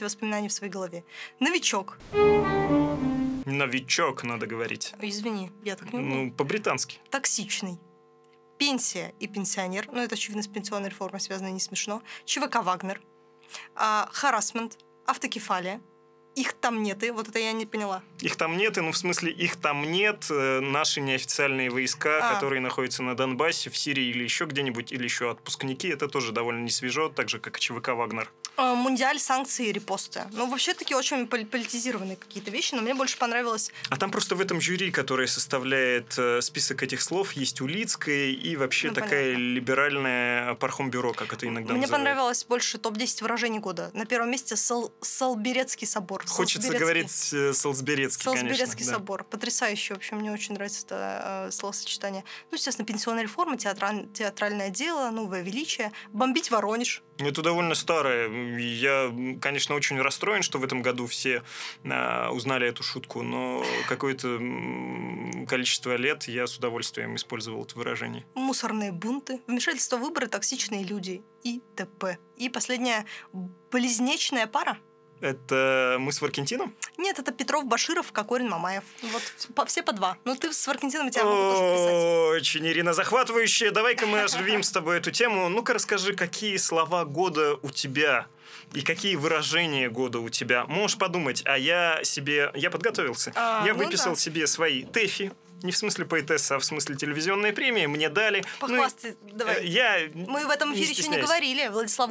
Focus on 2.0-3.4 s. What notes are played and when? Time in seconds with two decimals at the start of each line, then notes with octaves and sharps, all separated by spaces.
2.15 D#2 D3 G#4
2.43 G4
2.71 D4
2.99 C4